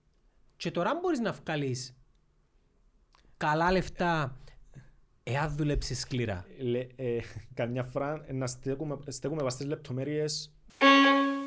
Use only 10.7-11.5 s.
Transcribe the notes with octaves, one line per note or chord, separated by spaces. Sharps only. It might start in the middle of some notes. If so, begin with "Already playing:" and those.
C#4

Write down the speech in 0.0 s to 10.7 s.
Και τώρα μπορείς να βγάλεις καλά λεφτά εάν δουλέψεις σκληρά. Λε, ε, καμιά φορά ε, να στέκουμε, στέκουμε βαστές λεπτομέρειες